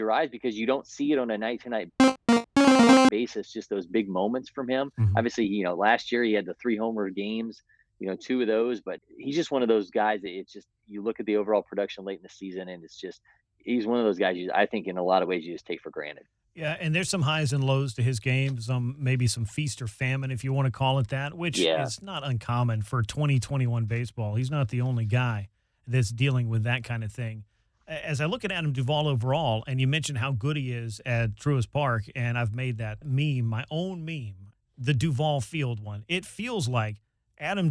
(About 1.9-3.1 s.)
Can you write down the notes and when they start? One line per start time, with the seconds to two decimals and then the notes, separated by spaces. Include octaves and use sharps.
2.00 C4
2.29 A#3
2.57 C#4
2.67 C4
2.79 A#3
2.89 C4